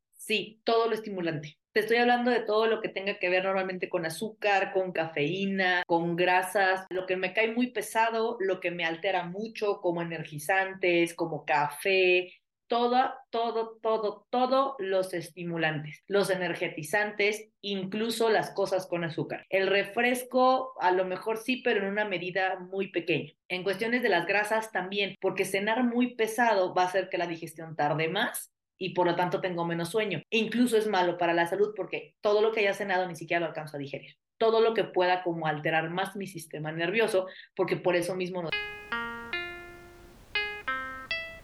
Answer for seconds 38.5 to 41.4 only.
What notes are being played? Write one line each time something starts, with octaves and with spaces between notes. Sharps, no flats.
G#4
A#3
F4
G#4
C4
E5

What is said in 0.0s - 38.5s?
Sí, todo lo estimulante. Te estoy hablando de todo lo que tenga que ver normalmente con azúcar, con cafeína, con grasas, lo que me cae muy pesado, lo que me altera mucho, como energizantes, como café, todo, todo, todo, todo los estimulantes, los energetizantes, incluso las cosas con azúcar. El refresco a lo mejor sí, pero en una medida muy pequeña. En cuestiones de las grasas también, porque cenar muy pesado va a hacer que la digestión tarde más y por lo tanto tengo menos sueño. incluso es malo para la salud porque todo lo que haya cenado ni siquiera lo alcanzo a digerir. Todo lo que pueda como alterar más mi sistema nervioso porque por eso mismo no